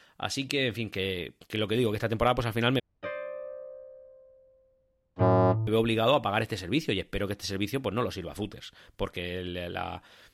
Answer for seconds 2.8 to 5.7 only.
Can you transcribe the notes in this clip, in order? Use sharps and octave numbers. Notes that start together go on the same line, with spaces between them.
C5 D5 D#5
F#2 A2